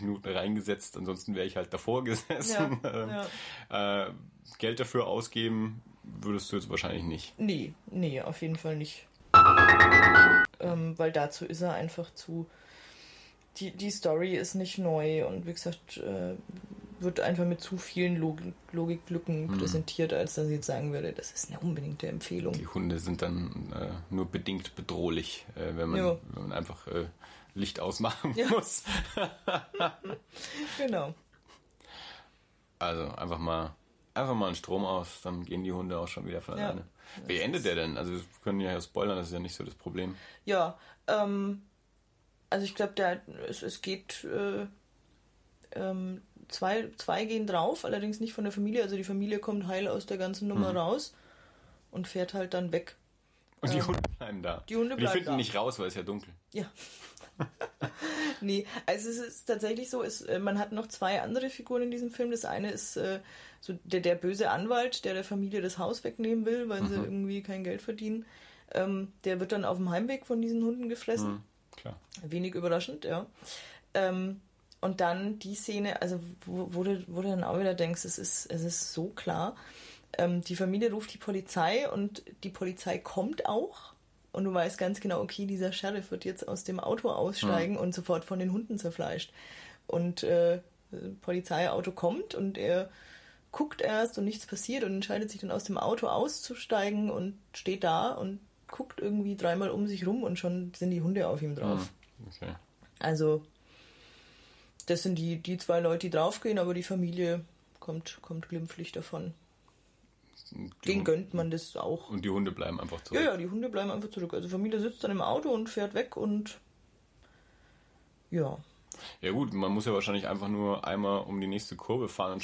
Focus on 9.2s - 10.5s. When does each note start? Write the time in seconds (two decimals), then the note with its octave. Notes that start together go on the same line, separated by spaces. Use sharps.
9.34 E6
9.45 D#6
9.57 G#6
9.69 A#6
9.80 A#6
9.91 B6
10.02 A#6
10.15 F#6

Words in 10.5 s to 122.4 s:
Ähm, weil dazu ist er einfach zu. Die, die Story ist nicht neu und wie gesagt, äh, wird einfach mit zu vielen Logik, Logiklücken präsentiert, als dass ich jetzt sagen würde, das ist eine unbedingte Empfehlung. Die Hunde sind dann äh, nur bedingt bedrohlich, äh, wenn, man, Ja. wenn man einfach äh, Licht ausmachen Ja. muss. Genau. Also einfach mal einfach mal einen Strom aus, dann gehen die Hunde auch schon wieder von Ja. alleine. Wie endet der denn? Also wir können ja spoilern, das ist ja nicht so das Problem. Ja, ähm, also ich glaube, es, es geht äh, ähm, zwei, zwei gehen drauf, allerdings nicht von der Familie. Also die Familie kommt heil aus der ganzen Nummer raus und fährt halt dann weg. Und die Hunde bleiben da. die Hunde Und die bleiben finden da. nicht raus, weil es ja dunkel. Ja. nee, also es ist tatsächlich so, es, äh, man hat noch zwei andere Figuren in diesem Film. Das eine ist äh, so der, der böse Anwalt, der der Familie das Haus wegnehmen will, weil sie irgendwie kein Geld verdienen. Ähm, der wird dann auf dem Heimweg von diesen Hunden gefressen. Hm, klar. Wenig überraschend, ja. Ähm, und dann die Szene, also wo, wo, du, wo du dann auch wieder denkst, es ist, es ist so klar. Ähm, die Familie ruft die Polizei und die Polizei kommt auch. Und du weißt ganz genau, okay, dieser Sheriff wird jetzt aus dem Auto aussteigen und sofort von den Hunden zerfleischt. Und äh, Polizeiauto kommt und er guckt erst und nichts passiert und entscheidet sich dann aus dem Auto auszusteigen und steht da und guckt irgendwie dreimal um sich rum und schon sind die Hunde auf ihm drauf. Hm, Okay. Also, das sind die, die zwei Leute, die draufgehen, aber die Familie kommt, kommt glimpflich davon. Den gönnt man das auch. Und die Hunde bleiben einfach zurück. Ja, ja, die Hunde bleiben einfach zurück. Also, Familie sitzt dann im Auto und fährt weg und. Ja. Ja gut, man muss ja wahrscheinlich einfach nur einmal um die nächste Kurve fahren und